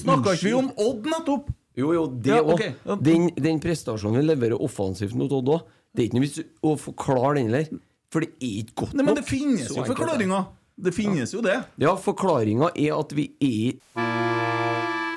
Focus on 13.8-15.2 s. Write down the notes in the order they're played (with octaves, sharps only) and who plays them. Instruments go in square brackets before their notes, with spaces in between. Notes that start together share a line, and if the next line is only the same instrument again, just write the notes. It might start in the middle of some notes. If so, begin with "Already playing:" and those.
[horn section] A#2 [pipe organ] E4 [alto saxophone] F4 [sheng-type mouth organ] A5 D6